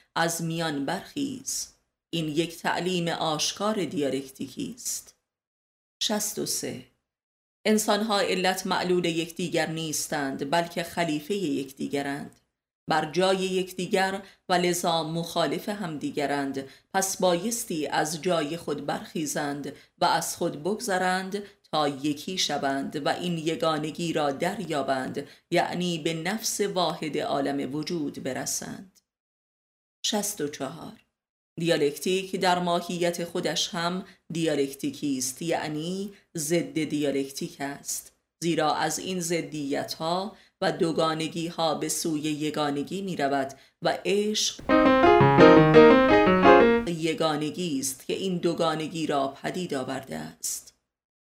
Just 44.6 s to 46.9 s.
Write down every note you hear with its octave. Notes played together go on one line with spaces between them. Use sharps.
C4 D#4
C4
F4 G#4
C#3
F3 C4 D#4 A#4
D#3
A#3 D#4 A#4
C4
D#4 G#4 D#5
F#3
C#4 F4 G#4 C5
A#3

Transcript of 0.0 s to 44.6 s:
از میان برخیز. این یک تعلیم آشکار دیالکتیکی است. 63 انسانها علت معلول یکدیگر نیستند بلکه خلیفه یکدیگرند. بر جای یکدیگر و لذا مخالف همدیگرند. پس بایستی از جای خود برخیزند و از خود بگذرند تا یکی شوند و این یگانگی را دریابند. یعنی به نفس واحد عالم وجود برسند. 64 دیالکتیک در ماهیت خودش هم دیالکتیکی است. یعنی ضد دیالکتیک است. زیرا از این ضدیت ها و دوگانگی ها به سوی یگانگی می رود و عشق